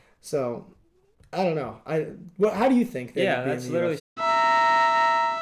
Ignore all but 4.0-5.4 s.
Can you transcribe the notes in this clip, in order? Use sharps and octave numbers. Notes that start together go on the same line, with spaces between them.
E5 A#5